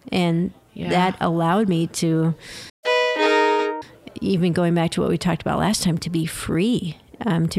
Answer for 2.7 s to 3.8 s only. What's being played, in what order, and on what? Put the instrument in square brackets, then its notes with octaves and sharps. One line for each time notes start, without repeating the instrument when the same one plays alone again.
[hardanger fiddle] B4 [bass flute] D#5
[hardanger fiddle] D#4 A#4 [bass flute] G#4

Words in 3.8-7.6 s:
even going back to what we talked about last time, to be free, um, to